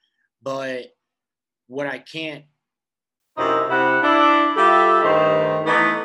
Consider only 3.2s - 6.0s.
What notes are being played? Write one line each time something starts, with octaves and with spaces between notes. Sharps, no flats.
F#2 C3 D#4 E4 C5 E5
C3 E4 F#5
D4 E4
G3 F4 G4 A4 E5
G2 D#3 A3 D#4 C5
E3 A3 B3 D#4